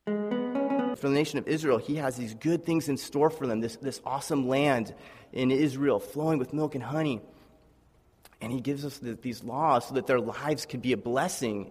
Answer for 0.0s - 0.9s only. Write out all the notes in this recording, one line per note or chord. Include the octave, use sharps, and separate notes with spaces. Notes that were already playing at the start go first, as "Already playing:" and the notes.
G#3
B3
C#4
C#4
B3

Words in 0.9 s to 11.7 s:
for the nation of Israel, he has these good things in store for them, this, this awesome land in Israel flowing with milk and honey. And he gives us the, these laws so that their lives could be a blessing